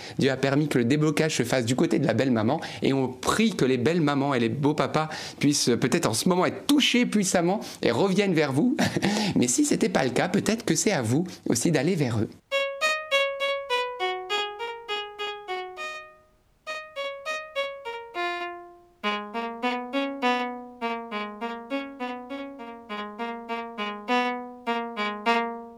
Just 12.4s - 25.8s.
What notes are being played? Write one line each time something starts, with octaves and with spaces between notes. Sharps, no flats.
C#5
D#5
C#5
C#5
B4
F#4
G#4
A#4
G#4
G#4
F#4
D#5
D#5
C#5
D#5
C#5
A#4
F4
G#3
A#3
B3
C#4
B3
A#3
G#3
A#3
C#4
B3
C#4
A#3
G#3
A#3
A#3
G#3
B3
A#3
G#3
A#3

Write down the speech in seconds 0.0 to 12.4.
Dieu a permis que le déblocage se fasse du côté de la belle-maman et on prie que les belles-mamans et les beaux-papas puissent peut-être en ce moment être touchés puissamment et reviennent vers vous. Mais si c'était pas le cas, peut-être que c'est à vous aussi d'aller vers eux,